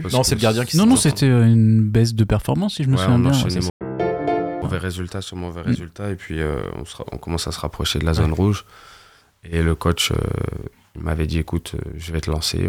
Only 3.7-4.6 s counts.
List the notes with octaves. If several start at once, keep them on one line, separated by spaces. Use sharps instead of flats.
C2
F3 F4 A4
D3
F4 A4
F3